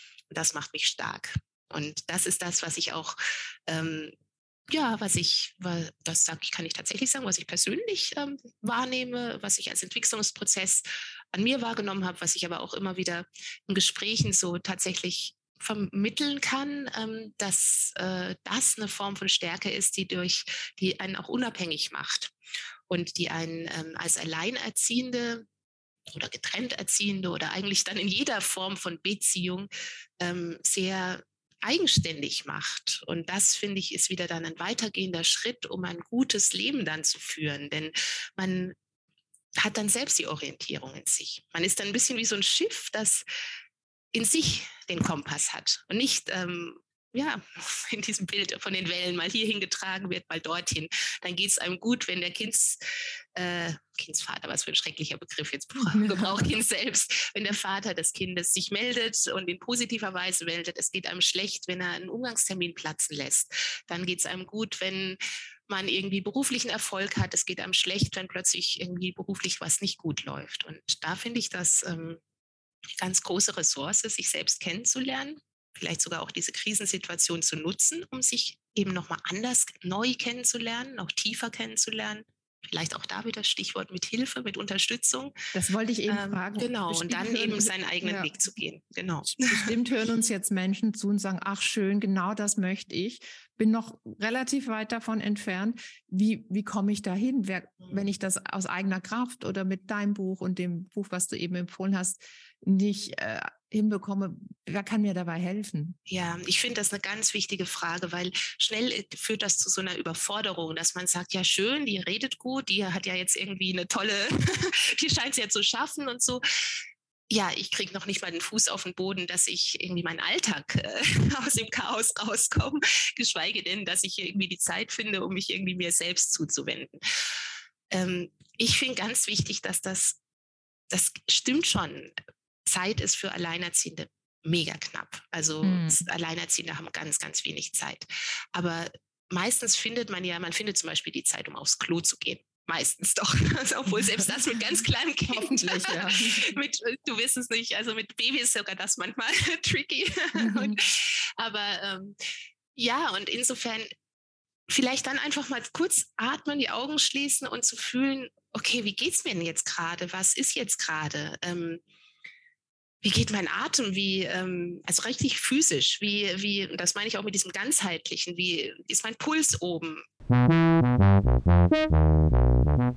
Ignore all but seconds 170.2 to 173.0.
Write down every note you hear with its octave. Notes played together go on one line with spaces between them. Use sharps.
B2
E3
B2
G2
B1
F2
D#4
D#2
B1
D2
B2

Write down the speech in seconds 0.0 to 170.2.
Und das macht mich stark. Und das ist das, was ich auch ähm, ja, was ich, das sage kann ich tatsächlich sagen, was ich persönlich ähm, wahrnehme, was ich als Entwicklungsprozess an mir wahrgenommen habe, was ich aber auch immer wieder in Gesprächen so tatsächlich vermitteln kann, ähm, dass äh, das eine Form von Stärke ist, die durch, die einen auch unabhängig macht und die einen ähm, als Alleinerziehende oder getrennt Erziehende oder eigentlich dann in jeder Form von Beziehung ähm, sehr eigenständig macht. Und das, finde ich, ist wieder dann ein weitergehender Schritt, um ein gutes Leben dann zu führen. Denn man hat dann selbst die Orientierung in sich. Man ist dann ein bisschen wie so ein Schiff, das in sich den Kompass hat und nicht ähm, ja, in diesem Bild von den Wellen mal hier hingetragen wird, mal dorthin. Dann geht es einem gut, wenn der Kinds, äh, Kindsvater, was für ein schrecklicher Begriff jetzt gebraucht Kind selbst, wenn der Vater des Kindes sich meldet und in positiver Weise meldet. Es geht einem schlecht, wenn er einen Umgangstermin platzen lässt. Dann geht es einem gut, wenn man irgendwie beruflichen Erfolg hat. Es geht einem schlecht, wenn plötzlich irgendwie beruflich was nicht gut läuft. Und da finde ich das ähm, ganz große Ressource, sich selbst kennenzulernen vielleicht sogar auch diese Krisensituation zu nutzen, um sich eben nochmal anders neu kennenzulernen, auch tiefer kennenzulernen. Vielleicht auch da wieder Stichwort mit Hilfe, mit Unterstützung. Das wollte ich eben ähm, fragen. Genau, Bestimmt und dann eben seinen eigenen ja. Weg zu gehen. Genau. Bestimmt hören uns jetzt Menschen zu und sagen, ach schön, genau das möchte ich. Bin noch relativ weit davon entfernt. Wie, wie komme ich da hin, mhm. wenn ich das aus eigener Kraft oder mit deinem Buch und dem Buch, was du eben empfohlen hast, nicht äh, hinbekomme, wer kann mir dabei helfen? Ja, ich finde das eine ganz wichtige Frage, weil schnell äh, führt das zu so einer Überforderung, dass man sagt, ja schön, die redet gut, die hat ja jetzt irgendwie eine tolle, die scheint es ja zu schaffen und so. Ja, ich kriege noch nicht mal den Fuß auf den Boden, dass ich irgendwie meinen Alltag äh, aus dem Chaos rauskomme, geschweige denn, dass ich irgendwie die Zeit finde, um mich irgendwie mir selbst zuzuwenden. Ähm, ich finde ganz wichtig, dass das das stimmt schon. Zeit ist für Alleinerziehende mega knapp. Also hm. Alleinerziehende haben ganz, ganz wenig Zeit. Aber meistens findet man ja, man findet zum Beispiel die Zeit, um aufs Klo zu gehen. Meistens doch. Also, obwohl selbst das mit ganz kleinem Kind. Ja. mit, du wirst es nicht. Also mit Baby ist sogar das manchmal tricky. Mhm. Und, aber ähm, ja, und insofern vielleicht dann einfach mal kurz atmen, die Augen schließen und zu fühlen, okay, wie geht's mir denn jetzt gerade? Was ist jetzt gerade? Ähm, wie geht mein Atem, wie, ähm, also richtig physisch, wie, wie, das meine ich auch mit diesem ganzheitlichen, wie ist mein Puls oben?